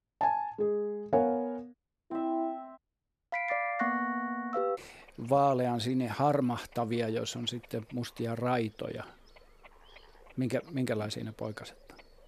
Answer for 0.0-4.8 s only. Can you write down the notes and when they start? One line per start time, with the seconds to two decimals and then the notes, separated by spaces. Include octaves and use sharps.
0.21 G#5 A5
0.58 G#3 G#4
1.13 B3 A#4 C#5 F5 F#5 G#5
2.11 C4 E4 E5
3.32 F5 B5 B6 C7 D7
3.48 D5 F5 D6 A6 C7
3.79 A#3 B3 F#5 C#6 F#6 A#6
4.53 G4 B4 F5 E6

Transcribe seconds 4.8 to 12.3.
vaalean sinne harmahtavia, jos on sitten mustia raitoja? Minkä, minkälaisia ne poikaset on?